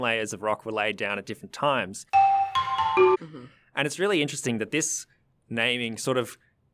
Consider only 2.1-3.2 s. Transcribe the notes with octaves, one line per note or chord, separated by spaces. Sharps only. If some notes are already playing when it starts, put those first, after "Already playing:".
G5
C6
A5
F#4